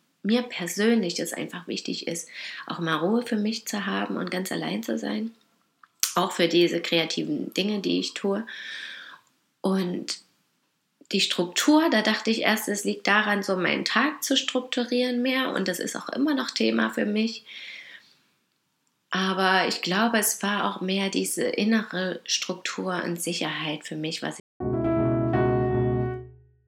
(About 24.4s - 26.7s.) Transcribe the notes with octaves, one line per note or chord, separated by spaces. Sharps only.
C#2 B2 F#4
E4
E4
C#2 B2
C#2 B2 F#4
C#2 B2